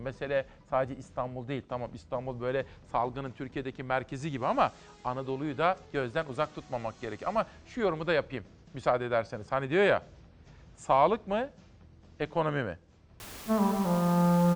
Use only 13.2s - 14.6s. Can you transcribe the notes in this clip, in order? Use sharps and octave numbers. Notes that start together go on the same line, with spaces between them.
A3
G3
G3
F3